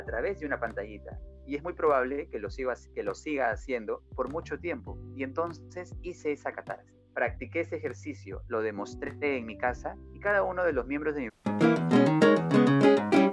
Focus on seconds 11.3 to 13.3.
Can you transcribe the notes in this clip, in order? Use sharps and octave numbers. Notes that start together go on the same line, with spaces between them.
G#2
E3 A#3 E4
E2
B2 G#3 C#4
D#3
G#3 D#4 A#4 C#5
E2
C#3 G#3 B3
C#3
G#3 C#4 G#4
G#2
G3 C#4 E4 G4